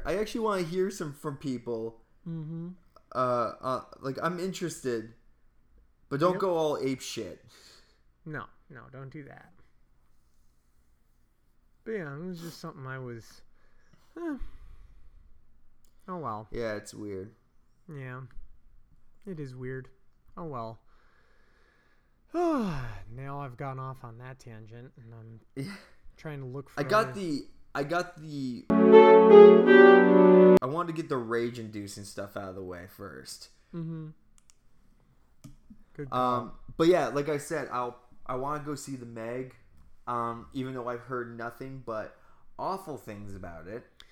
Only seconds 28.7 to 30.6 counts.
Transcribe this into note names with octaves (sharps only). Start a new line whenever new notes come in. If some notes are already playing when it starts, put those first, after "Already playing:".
Already playing: F#3 A3 C#4
A4
G#4
F#3 B3 D4 G4